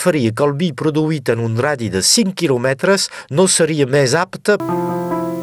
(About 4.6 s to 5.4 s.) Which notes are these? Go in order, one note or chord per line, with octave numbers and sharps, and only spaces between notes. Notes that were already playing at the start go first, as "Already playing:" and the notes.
Already playing: C3 E4
F3
F3
E4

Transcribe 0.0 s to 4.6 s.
faria que el vi produït en un radi de 5 quilòmetres no seria més apte